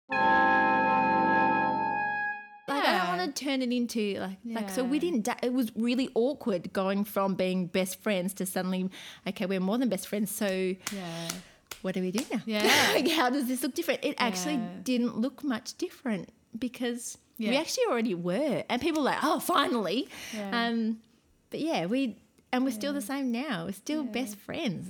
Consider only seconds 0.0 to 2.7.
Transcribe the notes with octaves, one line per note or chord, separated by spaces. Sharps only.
F#1 G#3 C4 G#5 A5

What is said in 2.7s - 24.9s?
Like I don't want to turn it into like like so we didn't. Da- it was really awkward going from being best friends to suddenly okay we're more than best friends. So Yeah. what do we do now? Yeah. like how does this look different? It actually Yeah. didn't look much different because we actually already were, and people were like oh finally. Yeah. Um, but yeah, we and we're still the same now. We're still Yeah. best friends.